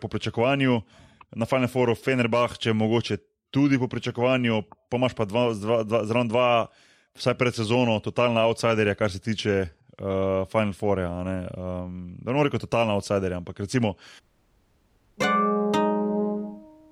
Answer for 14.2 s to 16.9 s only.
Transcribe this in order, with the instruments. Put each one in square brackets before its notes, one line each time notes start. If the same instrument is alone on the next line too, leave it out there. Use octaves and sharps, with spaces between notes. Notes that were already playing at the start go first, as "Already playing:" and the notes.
[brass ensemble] F#3 G#3 [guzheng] C5 D5 F#5
[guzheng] D#4